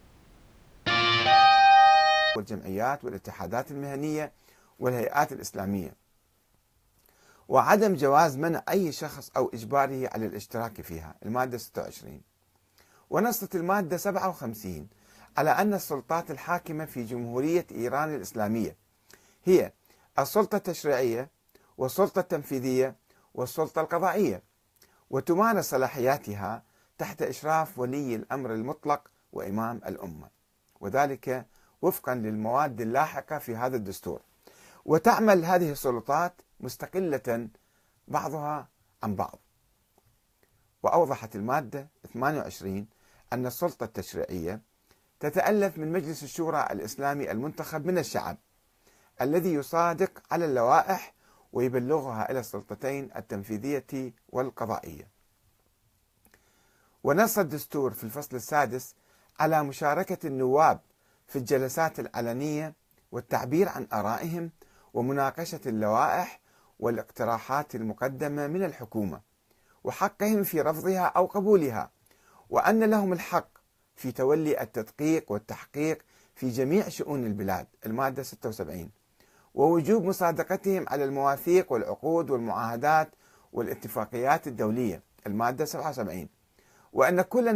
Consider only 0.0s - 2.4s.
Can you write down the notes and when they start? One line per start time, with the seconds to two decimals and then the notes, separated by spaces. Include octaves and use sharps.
0.88 F4 D5
1.26 D#5 G5